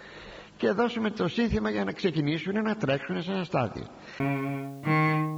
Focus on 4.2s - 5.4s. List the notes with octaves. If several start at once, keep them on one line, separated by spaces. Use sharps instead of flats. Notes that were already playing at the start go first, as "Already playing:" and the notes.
Already playing: C#3
D#3